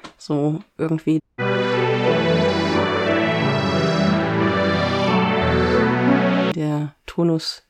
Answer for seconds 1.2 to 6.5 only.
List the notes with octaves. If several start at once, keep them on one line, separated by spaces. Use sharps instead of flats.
B2 G3 B4
B2 G3 A4
F#2 E3 A3 B4
F#2 E3 G3 B4
G2 F#3 A3 D5
A2 E3 A3 E5
F#2 C#3 G3
F#2 E3 G3
A2 E3 G3
F#2 E3 G3 D5
B2 G3
G2 F#3 A3 A4
E2 B2 F#3
B2 F#3 A3 B3
B2 F#3 A3 C#4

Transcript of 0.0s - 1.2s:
So irgendwie